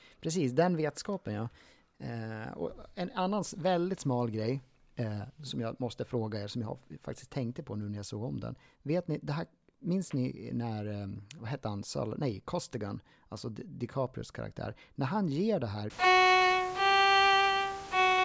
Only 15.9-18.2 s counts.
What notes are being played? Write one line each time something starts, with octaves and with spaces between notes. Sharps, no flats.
F#4
G4
F#4